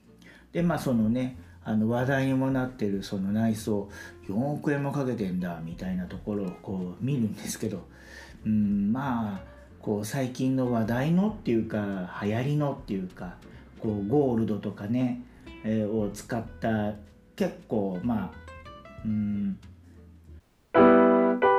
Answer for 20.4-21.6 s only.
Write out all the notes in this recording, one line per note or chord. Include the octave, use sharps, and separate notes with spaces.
G3 B3 E4 B4
G4 B4